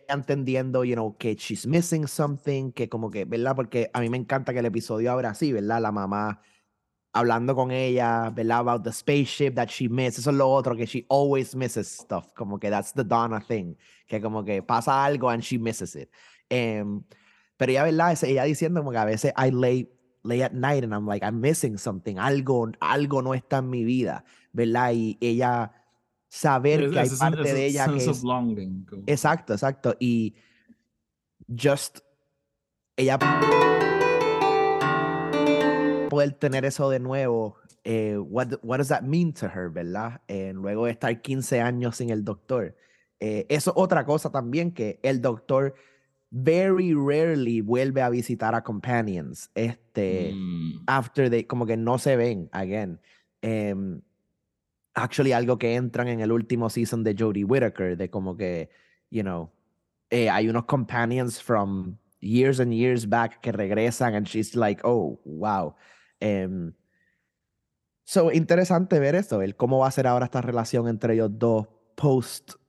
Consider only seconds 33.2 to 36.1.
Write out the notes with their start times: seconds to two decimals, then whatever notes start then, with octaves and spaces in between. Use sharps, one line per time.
33.21 E2 D3 F#4
33.42 A4
33.51 B4
33.61 F#4
33.81 G4
34.01 B4
34.21 A4
34.41 G4
34.81 E2 D3
35.33 D4
35.46 D4
35.61 C4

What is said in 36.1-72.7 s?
poder tener eso de nuevo, eh, what, what does that mean to her, ¿verdad? Eh, luego de estar 15 años sin el doctor. Eh, eso es otra cosa también, que el doctor very rarely vuelve a visitar a companions. Este, Mm, after they, como que no se ven again. Em, actually, algo que entran en el último season de Jodie Whittaker, de como que, you know, eh, hay unos companions from years and years back que regresan and she's like, oh, wow. Em, so, interesante ver esto, el cómo va a ser ahora esta relación entre ellos dos post,